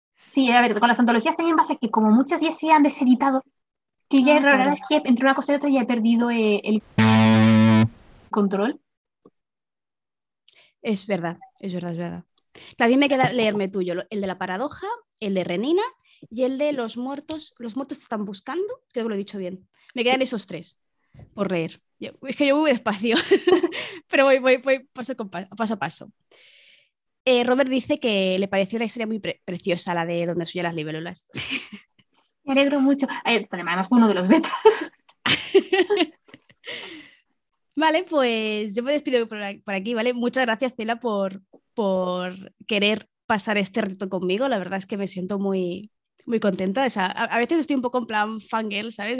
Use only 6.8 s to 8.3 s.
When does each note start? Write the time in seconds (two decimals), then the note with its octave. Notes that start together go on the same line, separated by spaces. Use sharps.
6.98 A2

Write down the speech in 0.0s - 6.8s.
Sí, a ver, con las antologías también pasa que como muchas ya se han deseditado, que ya ah, es que entre una cosa y otra ya he perdido eh, el